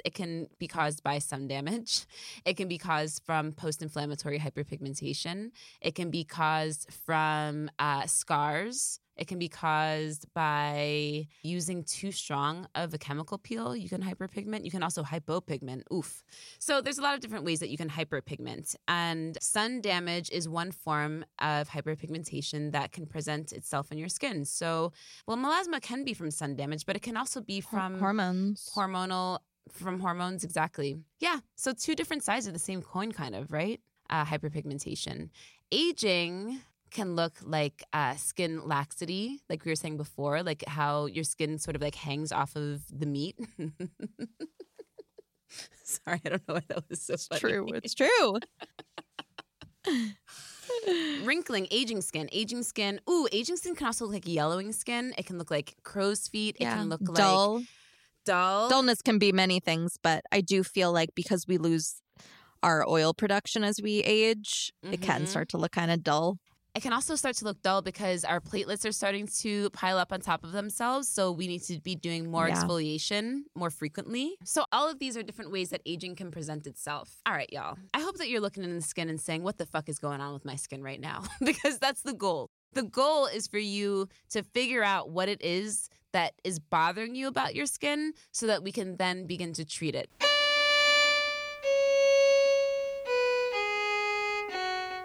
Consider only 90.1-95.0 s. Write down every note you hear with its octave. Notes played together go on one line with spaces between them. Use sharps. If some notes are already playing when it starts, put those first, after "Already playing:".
D5
C#5
B4
G#4
F#4